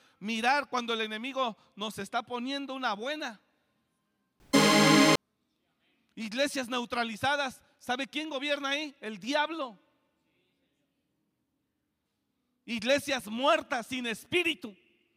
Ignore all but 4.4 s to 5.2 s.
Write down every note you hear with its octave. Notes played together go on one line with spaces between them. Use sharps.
D#3 G#3 C#4 C6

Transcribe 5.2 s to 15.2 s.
Iglesias neutralizadas. ¿Sabe quién gobierna ahí? El diablo. Iglesias muertas sin espíritu.